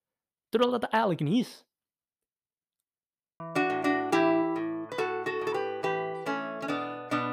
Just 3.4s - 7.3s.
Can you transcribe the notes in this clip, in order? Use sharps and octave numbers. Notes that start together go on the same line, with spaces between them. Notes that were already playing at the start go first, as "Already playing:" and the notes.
Already playing: E3
D4 F#4
A2
D4 F#4
E3 E4 G4
A2
B4
A2 F#4 A4
F#4 A4
A2
A4
G4 B4
E3 G4 B4
E3 A3 C#4
C#4
B2 B3 D4
B2 B3 D4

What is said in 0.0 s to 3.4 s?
Terwijl dat eigenlijk niet is.